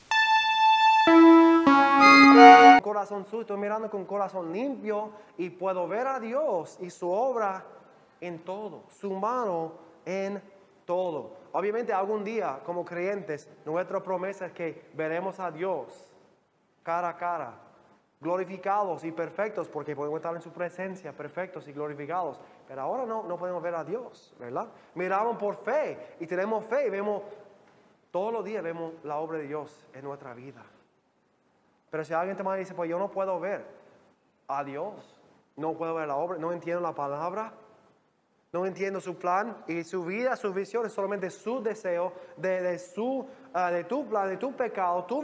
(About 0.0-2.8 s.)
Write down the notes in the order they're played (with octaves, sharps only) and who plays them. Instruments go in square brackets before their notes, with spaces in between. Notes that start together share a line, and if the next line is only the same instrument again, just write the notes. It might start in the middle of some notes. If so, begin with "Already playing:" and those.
[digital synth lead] A5
E4
C#4
[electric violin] D#6 C7
A#4 F#5